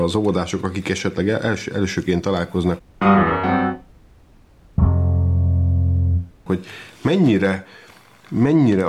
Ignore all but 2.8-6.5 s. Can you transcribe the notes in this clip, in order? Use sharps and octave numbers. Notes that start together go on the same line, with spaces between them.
G2 G3 F#4 F5 F#5 D#6
E2 E3 F#3
F#2
G2 F#3 C4 F#5 G5
F2 C3 F#3